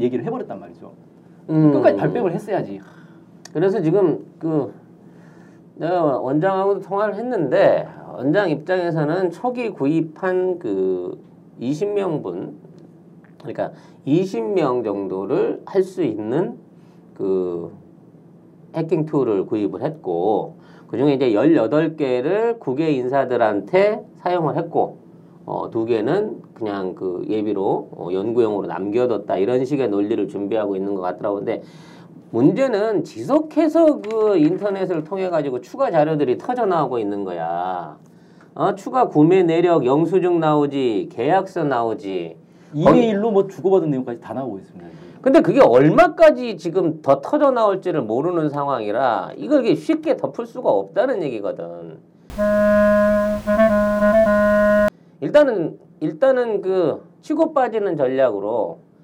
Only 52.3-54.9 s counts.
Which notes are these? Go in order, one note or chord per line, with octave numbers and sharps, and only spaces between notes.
G#3
G#3
A3
G#3
G#3
A3
G#3